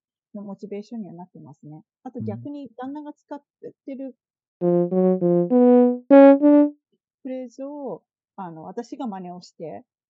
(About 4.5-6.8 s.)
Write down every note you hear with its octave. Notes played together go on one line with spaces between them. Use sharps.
F3
F#3
F3
B3
C#4
D4